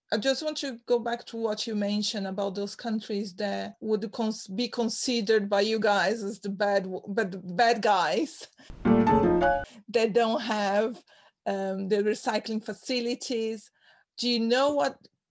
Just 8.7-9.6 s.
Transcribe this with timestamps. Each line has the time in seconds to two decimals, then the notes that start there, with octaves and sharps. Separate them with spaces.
8.85 A#2 G3 A3
9.07 F#1 A3 G#4 A5
9.23 F3 D#4
9.41 C#5 F5 G#5 F#6